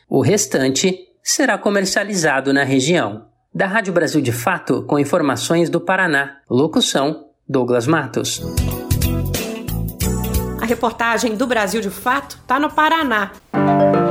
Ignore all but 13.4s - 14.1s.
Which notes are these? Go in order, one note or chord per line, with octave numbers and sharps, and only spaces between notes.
G2 D3 G3 D4 G5
F5
D5
F3 A#4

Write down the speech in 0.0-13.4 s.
O restante será comercializado na região. Da Rádio Brasil de Fato, com informações do Paraná. Locução: Douglas Matos reportagem do Brasil de Fato está no Paraná.